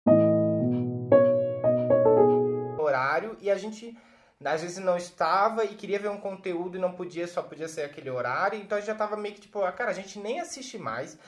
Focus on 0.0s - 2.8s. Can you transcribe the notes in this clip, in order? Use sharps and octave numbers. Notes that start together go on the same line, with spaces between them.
A2 E3 D#5
B2
B2 C#5
B2 D#5
C#5
A4
B2 G#4